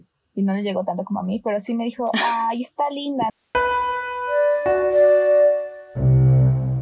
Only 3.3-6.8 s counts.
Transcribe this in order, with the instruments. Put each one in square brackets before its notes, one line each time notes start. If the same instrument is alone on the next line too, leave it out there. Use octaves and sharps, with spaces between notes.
[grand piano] B4
[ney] D5
[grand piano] F#4
[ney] D5
[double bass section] C2